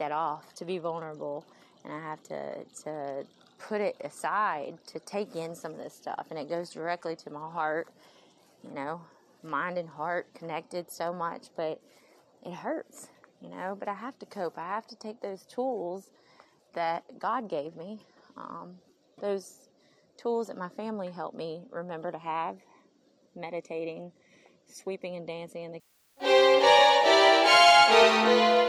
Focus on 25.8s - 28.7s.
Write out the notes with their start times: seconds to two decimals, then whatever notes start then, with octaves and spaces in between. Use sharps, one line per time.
26.22 C#4 G4 C5
26.61 B4 C#5 D5 G#5 A#5
27.04 E4 G4 A#4 D5 E5
27.45 F5 G#5 C6 F6 C#7
27.89 A3 G4 A#4 D#6
28.25 F4 B4